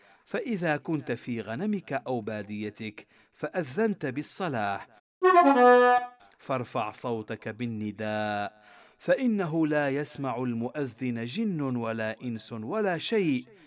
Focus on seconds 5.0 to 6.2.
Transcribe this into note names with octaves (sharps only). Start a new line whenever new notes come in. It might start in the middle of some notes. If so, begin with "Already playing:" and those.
F#4
F4
C#4
B3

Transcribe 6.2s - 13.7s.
فارفع صوتك بالنداء فإنه لا يسمع المؤذن جن ولا إنس ولا شيء